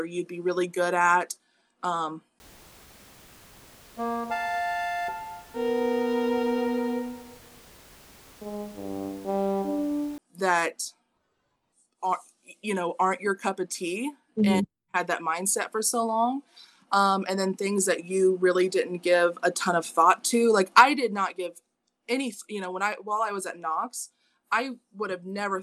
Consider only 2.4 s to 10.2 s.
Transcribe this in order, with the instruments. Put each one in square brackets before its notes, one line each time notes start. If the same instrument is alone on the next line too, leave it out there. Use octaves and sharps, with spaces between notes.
[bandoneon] A#3
F5 A5
[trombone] B3 [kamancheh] A#4
[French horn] G#3
G2
G3
D4